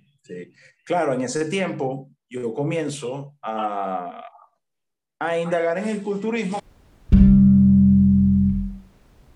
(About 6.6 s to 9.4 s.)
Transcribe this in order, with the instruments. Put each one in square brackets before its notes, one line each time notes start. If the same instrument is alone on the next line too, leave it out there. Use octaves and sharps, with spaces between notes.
[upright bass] F1 G3